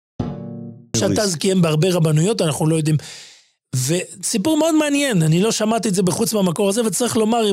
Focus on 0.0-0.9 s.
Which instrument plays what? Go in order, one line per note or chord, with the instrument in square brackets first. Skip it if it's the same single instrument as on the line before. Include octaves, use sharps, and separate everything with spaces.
[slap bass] A#2 D3 F#3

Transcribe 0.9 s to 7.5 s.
שהטז קיים בהרבה רבנויות, אנחנו לא יודעים. וסיפור מאוד מעניין, אני לא שמעתי את זה בחוץ מהמקור הזה, וצריך לומר,